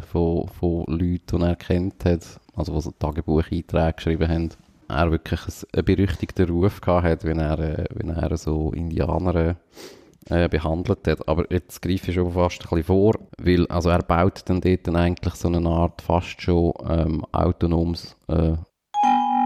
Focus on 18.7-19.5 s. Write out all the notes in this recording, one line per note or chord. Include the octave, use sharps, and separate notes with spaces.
G#5
B3 G5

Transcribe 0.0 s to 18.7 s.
von, von Leuten, die er kennt hat, also die so Tagebucheinträge geschrieben haben, er wirklich ein, einen berüchtigten Ruf gehabt hat, wenn er, äh, wenn er so Indianer äh, behandelt hat. Aber jetzt greife ich schon fast ein bisschen vor, weil also er baut dann dort dann eigentlich so eine Art fast schon ähm, autonomes äh,